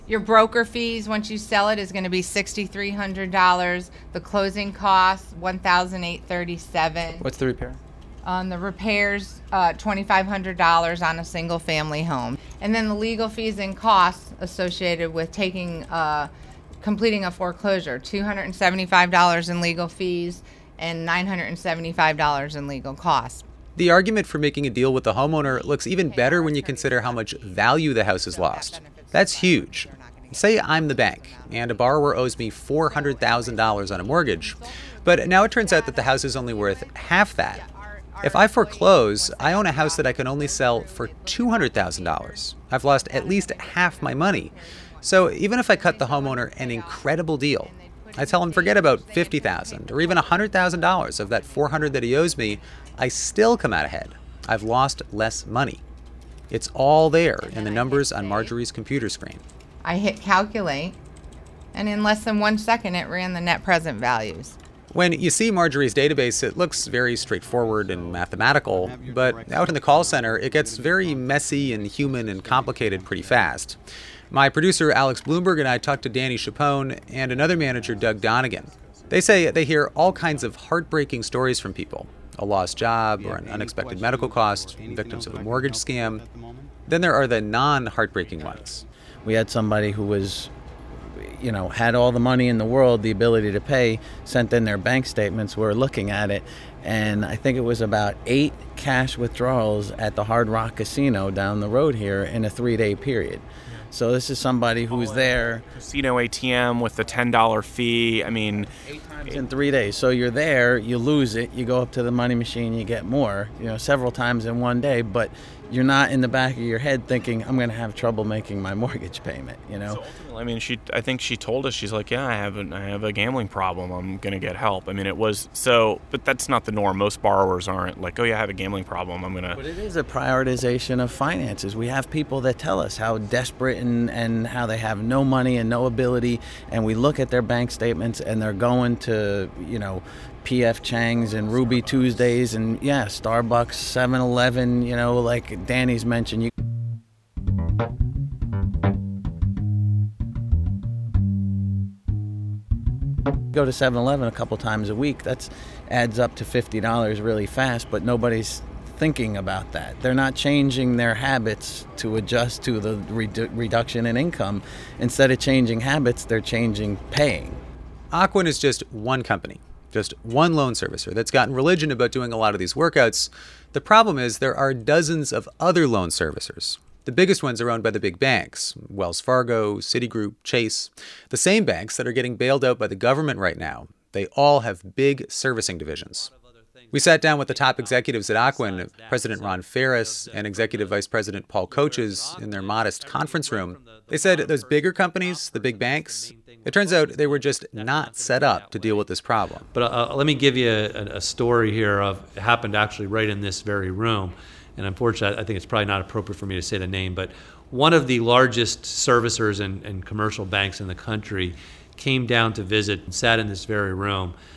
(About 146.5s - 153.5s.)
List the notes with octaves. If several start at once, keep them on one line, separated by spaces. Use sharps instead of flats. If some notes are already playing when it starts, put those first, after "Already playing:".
A#2
G2
G2
E2
G#2
A#2
B2
B2
C#3
B2
A#2
G2
G2
E2
G2
G2
E2
G2
G#2
A#2
A#2
E2
G2
A#2
G2
G#2
A#2
B2
C#3
B2
C#3
B2